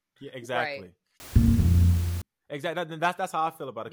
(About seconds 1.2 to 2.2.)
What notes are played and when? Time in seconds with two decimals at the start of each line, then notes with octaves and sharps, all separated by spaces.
1.36 A#2
1.47 F#2
1.59 F2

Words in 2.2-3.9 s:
Exactly. That's that's how I feel about it.